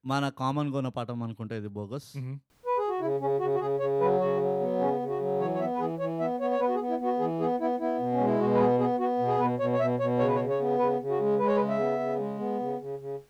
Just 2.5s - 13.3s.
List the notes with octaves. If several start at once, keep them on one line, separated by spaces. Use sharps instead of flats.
B4
G#4
F#4
C#3 E4
C#3 C#4
C#3 F#4
F#4
C#3 G#4
C#3 C#5
F#3 B4
C#3 F#4
F#3
B3
C#3 C#4
C#3
F#4
F#3
E3 C#5
C#5
B3 E5
B4
E3 G#4
E3 C#5
B3 E5
B3 C#5
C#5
B3 B4
F#4
G#4
B3
E4
B3 F#4
E3 G#4
B3 G#4
B3 E4
B3 E4
B2
C#4
G#3
E4
B2 F#4
B4
B3 G#4
B3 G#4
B3 F#4
B2
G#4
B2 B4
B2 C#5
C#5
B2 E5
B2 C#5
C#3 C#5
B4
C#5
C#3
C#5
B3
C#3 B4
C#3
F#4
G#3
G#3 B4
C#5
B4
C#3
E5
B3
C#3
G#3
B3
C#3
C#3
C#3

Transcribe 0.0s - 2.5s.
మన కామన్ గుణపాఠం అనుకుంటే ఇది బోగస్ మ్మ్.